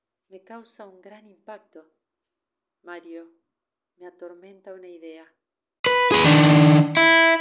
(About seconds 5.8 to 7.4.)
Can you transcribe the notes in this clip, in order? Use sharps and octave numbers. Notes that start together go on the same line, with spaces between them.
B4
G#4 B4
D#3 D4
E4